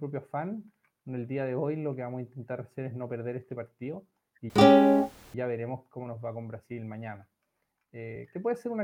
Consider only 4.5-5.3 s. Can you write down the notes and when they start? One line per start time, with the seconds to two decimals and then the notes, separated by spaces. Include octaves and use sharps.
4.55 G#3
4.58 G4
4.61 C#4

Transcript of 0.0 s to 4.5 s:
propio afán, el día de hoy lo que vamos a intentar hacer es no perder este partido, y